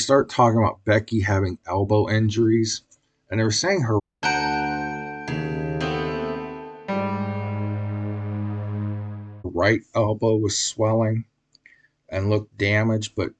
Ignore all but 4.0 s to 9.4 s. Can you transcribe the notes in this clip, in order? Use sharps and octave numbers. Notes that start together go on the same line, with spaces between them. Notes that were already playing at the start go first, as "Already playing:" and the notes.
D2 C5 F#5 A5 A#5 G6 D7
D#2 C#3
A3 B3 C4
G#2 G3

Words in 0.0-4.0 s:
start talking about Becky having elbow injuries, and they were saying her